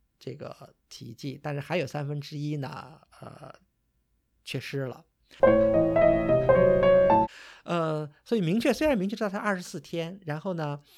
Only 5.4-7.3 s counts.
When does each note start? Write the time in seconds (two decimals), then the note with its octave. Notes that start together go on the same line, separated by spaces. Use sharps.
5.43 C5
5.46 A2 C#5
5.74 E3 D#5
5.96 E5
6.01 E3 D#5
6.29 C3 D#5
6.49 C5
6.55 F#3 C#5
6.82 F#3 C#5
7.10 A2 A5